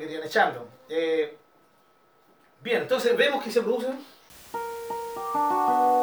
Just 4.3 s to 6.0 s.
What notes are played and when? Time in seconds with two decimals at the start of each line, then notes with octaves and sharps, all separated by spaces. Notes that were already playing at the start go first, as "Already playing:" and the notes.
4.54 A#4
4.90 A#5
5.16 G4
5.34 D4
5.50 F#4
5.67 B3